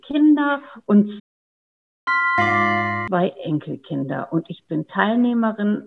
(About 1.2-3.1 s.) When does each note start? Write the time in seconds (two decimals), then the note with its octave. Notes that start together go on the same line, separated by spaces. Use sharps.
2.07 C6 F6 B6
2.38 G#2 F4 D5 A#6 C7 F#7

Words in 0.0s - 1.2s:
Kinder und